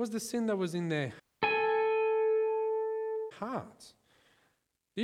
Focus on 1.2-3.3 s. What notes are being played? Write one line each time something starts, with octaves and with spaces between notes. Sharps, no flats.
A4 G#5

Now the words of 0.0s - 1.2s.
was the sin that was in their